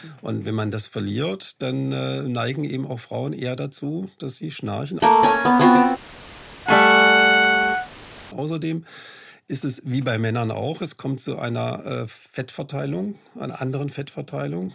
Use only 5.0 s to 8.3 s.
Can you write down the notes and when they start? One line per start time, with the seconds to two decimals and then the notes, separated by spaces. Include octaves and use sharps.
5.02 A3 A#3
5.23 C#4 G#5
5.45 B3
5.59 B3 C4 F4 F#4
5.75 C4
6.68 G3 A3 F#5 G#5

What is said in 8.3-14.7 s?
Außerdem ist es wie bei Männern auch, es kommt zu einer äh, Fettverteilung, einer anderen Fettverteilung.